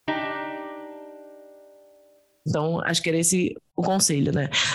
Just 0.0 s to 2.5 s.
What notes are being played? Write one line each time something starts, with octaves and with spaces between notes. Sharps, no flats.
D4 D#4 G4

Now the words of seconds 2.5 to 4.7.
Então, acho que era esse o conselho, né?